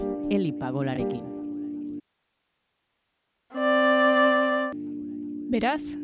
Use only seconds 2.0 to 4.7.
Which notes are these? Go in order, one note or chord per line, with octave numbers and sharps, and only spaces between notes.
C4 D5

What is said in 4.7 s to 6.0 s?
Beraz,